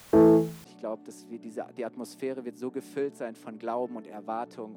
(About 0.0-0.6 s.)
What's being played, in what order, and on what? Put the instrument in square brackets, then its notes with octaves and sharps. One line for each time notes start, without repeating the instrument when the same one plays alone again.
[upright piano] E3 A3